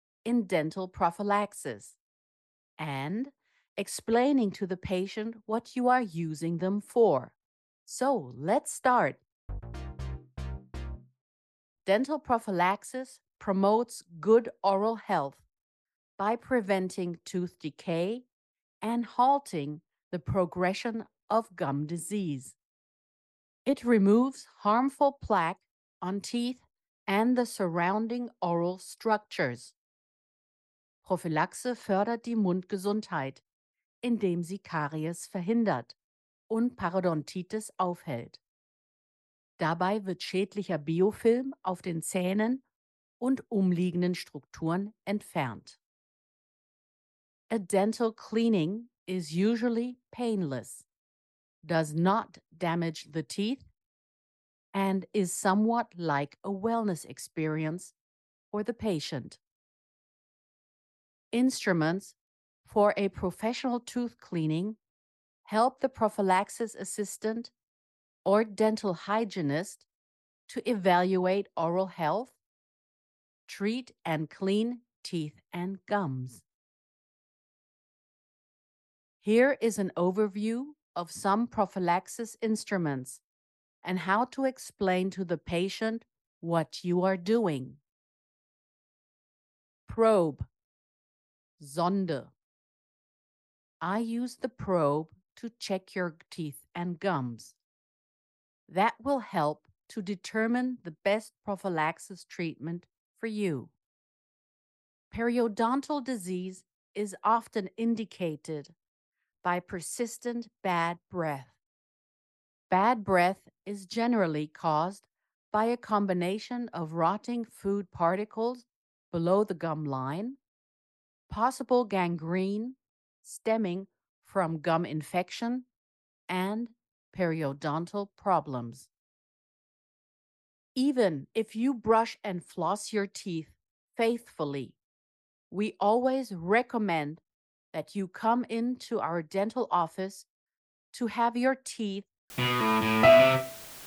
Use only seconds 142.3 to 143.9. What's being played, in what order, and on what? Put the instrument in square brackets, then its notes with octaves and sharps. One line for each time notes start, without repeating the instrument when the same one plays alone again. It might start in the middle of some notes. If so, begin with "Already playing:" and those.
[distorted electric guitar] B2
A2
A2
[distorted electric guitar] B2 [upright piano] E5
[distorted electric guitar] C3